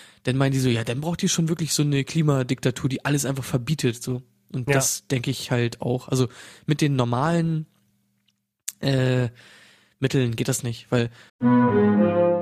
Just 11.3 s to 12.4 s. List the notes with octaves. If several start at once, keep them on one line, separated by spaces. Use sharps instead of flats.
B2 B3
G#2 G#3
F3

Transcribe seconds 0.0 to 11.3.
Dann meinen die so, ja, dann braucht ihr schon wirklich so eine Klimadiktatur, die alles einfach verbietet, so. Und Ja. das denke ich halt auch. Also mit den normalen äh, Mitteln geht das nicht, weil